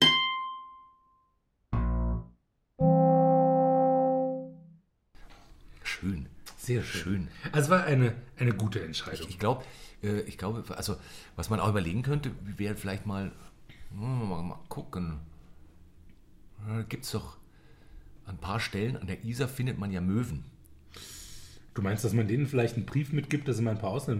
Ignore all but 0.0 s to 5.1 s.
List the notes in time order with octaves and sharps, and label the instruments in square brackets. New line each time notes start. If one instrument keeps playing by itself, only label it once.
[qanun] C6
[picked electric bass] A#1
[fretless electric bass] E3 G3 [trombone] C4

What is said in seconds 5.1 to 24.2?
schön. Sehr schön. Schön. Also es war eine, eine gute Entscheidung. Ich glaube, äh, ich glaube, also was man auch überlegen könnte, wäre vielleicht mal, hm, mal, mal gucken. Gibt es doch an ein paar Stellen an der Isar findet man ja Möwen. Du meinst, dass man denen vielleicht einen Brief mitgibt, dass sie mal ein paar Ausländer